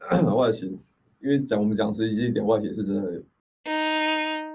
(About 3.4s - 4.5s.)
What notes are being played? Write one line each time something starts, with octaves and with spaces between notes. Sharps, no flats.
D#4